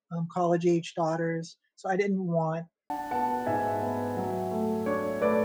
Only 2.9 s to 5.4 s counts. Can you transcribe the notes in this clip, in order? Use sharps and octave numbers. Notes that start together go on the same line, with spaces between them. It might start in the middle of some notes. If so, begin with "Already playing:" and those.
Already playing: D4 F#5 A5
B3 F#5 A5
G#2 E5 G#5
B3
F#3
A3
D4 C#5
A3 B4 D5